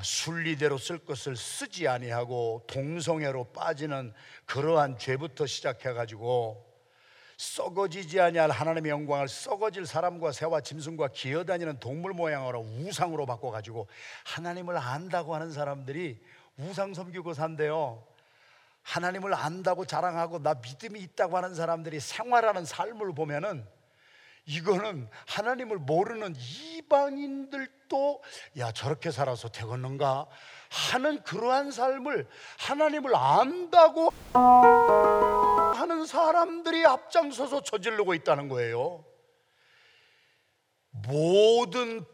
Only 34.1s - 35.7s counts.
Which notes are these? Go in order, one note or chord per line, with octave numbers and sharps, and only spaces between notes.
B3
A#4
G#3
G#4
B4
G#5
E5